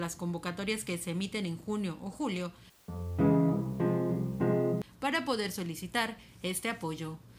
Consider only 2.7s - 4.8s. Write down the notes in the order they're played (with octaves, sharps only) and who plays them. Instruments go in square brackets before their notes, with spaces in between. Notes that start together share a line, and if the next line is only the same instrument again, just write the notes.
[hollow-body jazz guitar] F2
C#3 E3 G#3
C2
C3 F3 G#3
C2
C3 F3 G#3